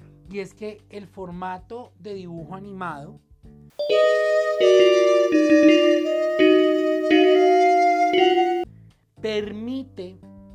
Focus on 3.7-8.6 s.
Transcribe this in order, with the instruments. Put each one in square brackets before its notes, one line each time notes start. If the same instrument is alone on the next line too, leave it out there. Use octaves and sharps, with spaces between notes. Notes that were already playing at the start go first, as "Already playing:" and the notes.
[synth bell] D5
[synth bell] G#4 B4 [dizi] D#5
[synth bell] F#4 A#4 [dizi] D5
[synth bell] F4
[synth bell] D#4 [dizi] D5
[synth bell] D#4
D#4
F4
[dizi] D#5
[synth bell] D#4 F#4
[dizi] D#5
[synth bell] D#4 F#4 [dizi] F5
[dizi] D#5
F5
[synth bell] F#4
[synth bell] F4 [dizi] F#5
[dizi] F#5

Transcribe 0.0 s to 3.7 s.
Y es que el formato de dibujo animado